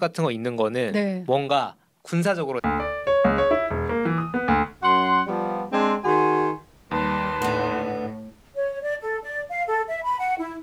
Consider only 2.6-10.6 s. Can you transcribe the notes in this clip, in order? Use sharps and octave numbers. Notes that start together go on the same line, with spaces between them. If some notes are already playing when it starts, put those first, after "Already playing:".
D2
D5
C#5
C#2
C#5
E4
E1
A#3
E3
D#6
B3
D2
F#2 F#5 C6
F3 G3 B3
G#3 C4 D4
D#3 F#4 G#4 G#5 C6
D#2 G3 B4 A5 C6
A2 D3 B3
C#5
D5
A4
D5
F5
A4
E5
B5
F#5
E4